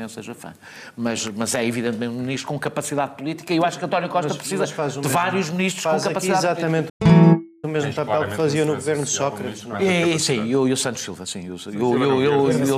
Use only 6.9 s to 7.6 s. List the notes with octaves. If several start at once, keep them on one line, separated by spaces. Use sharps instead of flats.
E3 F#3 A3